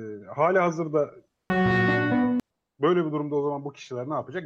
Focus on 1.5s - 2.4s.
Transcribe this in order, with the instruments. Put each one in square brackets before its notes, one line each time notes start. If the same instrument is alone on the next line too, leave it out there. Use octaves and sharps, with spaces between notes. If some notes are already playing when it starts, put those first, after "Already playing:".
Already playing: [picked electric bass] F#3 [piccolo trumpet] F#4
[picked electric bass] A#2
D4
B3